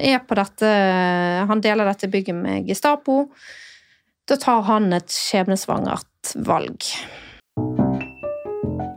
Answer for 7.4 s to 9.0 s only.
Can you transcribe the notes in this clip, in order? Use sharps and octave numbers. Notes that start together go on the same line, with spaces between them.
B1
C2
E7
D5
G#4
F1
F#5